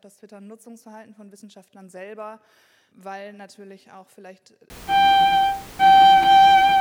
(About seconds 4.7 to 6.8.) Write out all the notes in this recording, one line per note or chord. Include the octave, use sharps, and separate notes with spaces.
G5
G5
G5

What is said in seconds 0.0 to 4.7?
das Twitter-Nutzungsverhalten von Wissenschaftlern selber, weil natürlich auch vielleicht